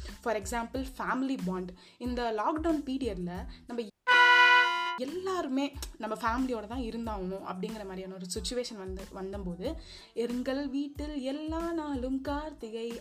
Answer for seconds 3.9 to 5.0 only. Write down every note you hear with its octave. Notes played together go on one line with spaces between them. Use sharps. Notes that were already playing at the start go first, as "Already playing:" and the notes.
F4 B4 B5